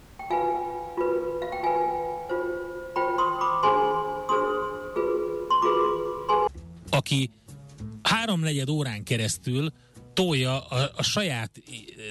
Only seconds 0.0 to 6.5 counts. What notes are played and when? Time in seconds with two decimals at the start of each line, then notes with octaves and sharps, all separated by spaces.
0.19 G5
0.30 F4 B4 F5 G#5
0.98 F4 B4
1.42 F5
1.52 G5
1.63 F4 B4 F5 G#5
2.29 F4 C5
2.96 F4 C5 G5 B5
3.18 C6 D#6
3.41 B5 D6
3.63 D4 G#4 C5 G#5 C6
4.29 D4 G#4 C5 C6 D#6
4.96 F4 G#4 B4
5.50 C6
5.62 F4 G#4 B4 B5 D6
6.29 G#4 B4 G#5 C6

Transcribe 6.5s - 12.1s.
aki háromnegyed órán keresztül tolja a, a saját